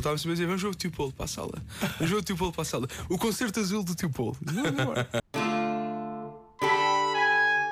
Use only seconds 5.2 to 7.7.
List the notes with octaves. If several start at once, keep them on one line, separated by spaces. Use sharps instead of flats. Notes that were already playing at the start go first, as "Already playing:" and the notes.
D3 A3 F4
D3 G4 A4 B5
G#5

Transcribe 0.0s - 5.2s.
estava sempre a dizer, vamos ver o tio Paulo para a sala. Vamos ver o tio Paulo para a sala. O concerto azul do tio Paulo.